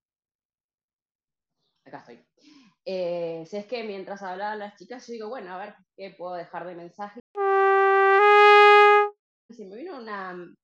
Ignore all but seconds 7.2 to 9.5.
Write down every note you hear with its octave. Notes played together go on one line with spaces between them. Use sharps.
G4
G#4